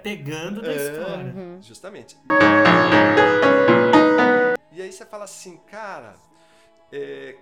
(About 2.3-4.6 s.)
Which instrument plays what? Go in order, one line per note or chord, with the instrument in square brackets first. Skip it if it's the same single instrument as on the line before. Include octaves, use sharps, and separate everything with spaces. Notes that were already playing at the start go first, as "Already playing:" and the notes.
Already playing: [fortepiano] D#4 [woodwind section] C#5
[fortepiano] G#2
A#1
G#2
[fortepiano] G#4 [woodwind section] B4
[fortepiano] C#4
A#2
D#4
B3